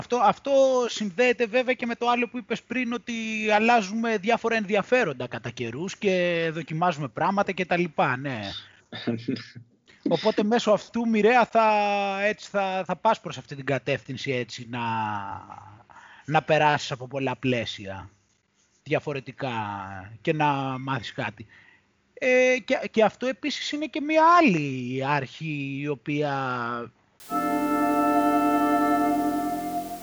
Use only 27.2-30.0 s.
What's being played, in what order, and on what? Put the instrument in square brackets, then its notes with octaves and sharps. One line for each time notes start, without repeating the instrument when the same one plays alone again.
[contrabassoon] F1 [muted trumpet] D4 [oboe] A4 [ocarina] F5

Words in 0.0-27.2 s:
Αυτό, αυτό συνδέεται βέβαια και με το άλλο που είπες πριν ότι αλλάζουμε διάφορα ενδιαφέροντα κατά καιρούς και δοκιμάζουμε πράγματα και τα λοιπά, ναι. Οπότε μέσω αυτού μοιραία θα, έτσι, θα, θα πας προς αυτή την κατεύθυνση έτσι να, να περάσεις από πολλά πλαίσια διαφορετικά και να μάθεις κάτι. Ε, και, αυτό επίσης είναι και μια άλλη αρχή η οποία